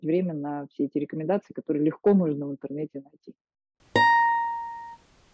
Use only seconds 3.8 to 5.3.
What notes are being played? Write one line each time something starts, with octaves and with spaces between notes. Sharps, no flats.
A#5